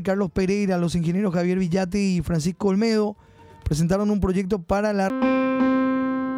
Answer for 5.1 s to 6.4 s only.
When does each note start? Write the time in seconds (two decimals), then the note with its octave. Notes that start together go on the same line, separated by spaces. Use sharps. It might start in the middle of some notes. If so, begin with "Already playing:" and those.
Already playing: C4
5.22 C4
5.60 C4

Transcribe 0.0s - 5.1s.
Carlos Pereira, los ingenieros Javier Villate y Francisco Olmedo presentaron un proyecto para la